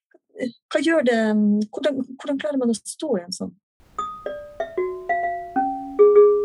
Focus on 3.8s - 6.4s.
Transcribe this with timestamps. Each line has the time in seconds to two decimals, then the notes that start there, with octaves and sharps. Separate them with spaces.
3.99 D#6
4.26 D5
4.60 E5
4.77 F#4
5.09 F5
5.23 F5
5.56 C#4
5.99 G#4
6.16 G#4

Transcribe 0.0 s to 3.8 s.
Hva gjør det, hvordan, hvordan klarer man å stå i en sånn